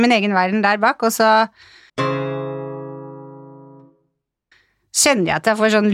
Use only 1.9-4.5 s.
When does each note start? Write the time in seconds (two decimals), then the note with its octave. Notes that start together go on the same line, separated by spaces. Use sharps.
1.98 C#3 E3 C5